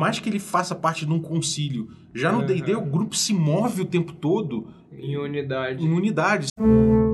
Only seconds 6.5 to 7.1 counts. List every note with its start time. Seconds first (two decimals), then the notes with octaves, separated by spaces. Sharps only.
6.61 D2 C3 A3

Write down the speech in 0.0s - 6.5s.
mais que ele faça parte de um concílio, já no Uhum. D&D o grupo se move o tempo todo Em unidade. em unidade.